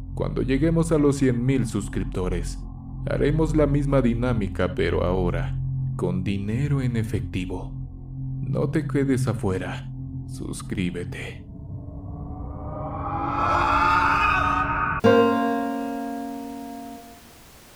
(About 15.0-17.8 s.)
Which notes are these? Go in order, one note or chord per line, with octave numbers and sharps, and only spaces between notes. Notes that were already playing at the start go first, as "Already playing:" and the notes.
A#3 C#4 C5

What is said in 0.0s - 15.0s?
Cuando lleguemos a los 100.000 suscriptores, haremos la misma dinámica pero ahora, con dinero en efectivo. No te quedes afuera, suscríbete.